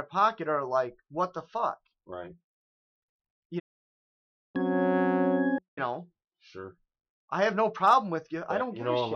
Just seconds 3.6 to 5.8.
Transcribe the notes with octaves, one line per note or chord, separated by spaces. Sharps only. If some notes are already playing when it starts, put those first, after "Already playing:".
F#3 C4 C#4 G#5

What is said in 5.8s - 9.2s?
know? Sure. I have no problem with you. I don't you give know,